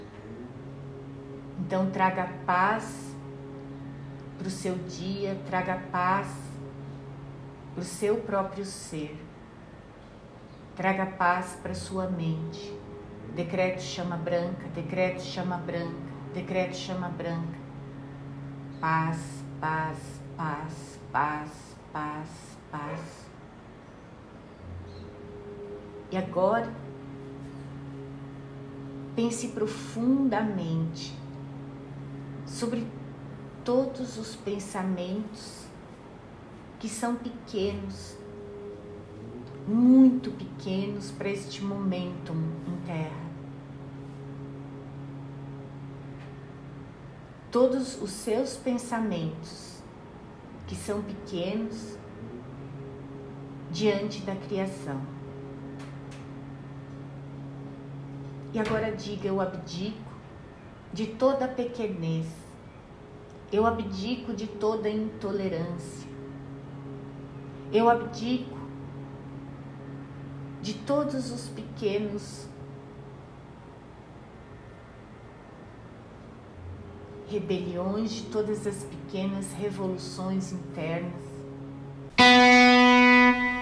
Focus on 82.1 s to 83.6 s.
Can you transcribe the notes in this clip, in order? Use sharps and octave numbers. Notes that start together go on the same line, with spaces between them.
B3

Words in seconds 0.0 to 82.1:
Então, traga paz para o seu dia, traga paz para o seu próprio ser, traga paz para sua mente. Decreto chama branca, decreto chama branca, decreto chama branca Paz, paz, paz, paz, paz, paz. E agora, pense profundamente sobre todos os pensamentos que são pequenos, muito pequenos para este momento em terra. todos os seus pensamentos, que são pequenos, diante da criação. E agora diga: eu abdico de toda pequenez, eu abdico de toda intolerância, eu abdico de todos os pequenos rebeliões, de todas as pequenas revoluções internas.